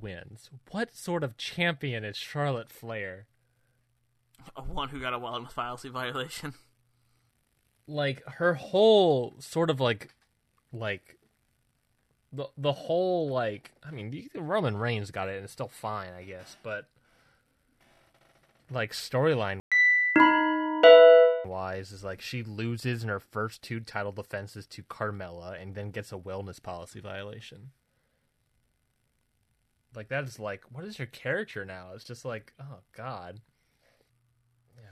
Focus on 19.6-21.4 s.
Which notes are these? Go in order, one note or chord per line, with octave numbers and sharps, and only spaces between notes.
B6
D#4 B5
B4 E5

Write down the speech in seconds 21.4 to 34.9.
wise is like she loses in her first two title defenses to Carmella and then gets a wellness policy violation. Like that is like what is her character now? It's just like oh god. Yeah,